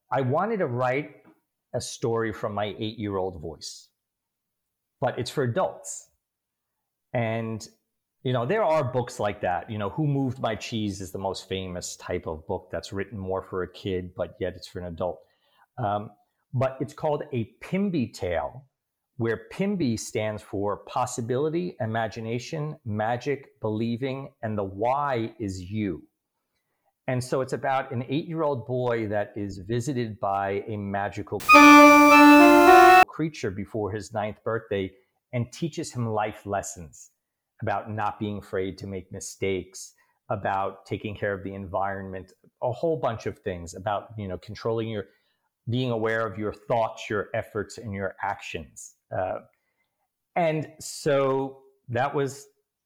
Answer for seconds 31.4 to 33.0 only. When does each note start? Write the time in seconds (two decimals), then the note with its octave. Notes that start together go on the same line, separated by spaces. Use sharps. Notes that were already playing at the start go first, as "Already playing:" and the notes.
31.49 D#6
31.54 D4 D6
31.83 D4
32.10 D4 E6
32.39 F4
32.67 F#4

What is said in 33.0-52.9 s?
creature before his ninth birthday and teaches him life lessons about not being afraid to make mistakes, about taking care of the environment, a whole bunch of things about, you know, controlling your, being aware of your thoughts, your efforts, and your actions. Uh, and so that was